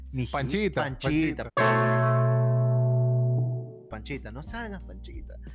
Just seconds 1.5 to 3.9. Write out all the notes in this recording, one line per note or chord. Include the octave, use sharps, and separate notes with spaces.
B2 A3 C5 C#5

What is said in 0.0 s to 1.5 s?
Mijita, Panchita, Panchita, Panchita.